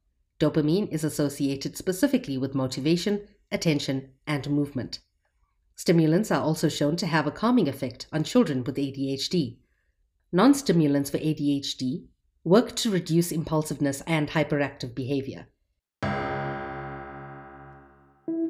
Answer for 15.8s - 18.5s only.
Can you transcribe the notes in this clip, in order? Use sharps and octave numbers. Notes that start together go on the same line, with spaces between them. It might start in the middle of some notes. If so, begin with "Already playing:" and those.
C#2
E4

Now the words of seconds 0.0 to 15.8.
Dopamine is associated specifically with motivation, attention, and movement. Stimulants are also shown to have a calming effect on children with ADHD. Non stimulants for ADHD work to reduce impulsiveness and hyperactive behavior.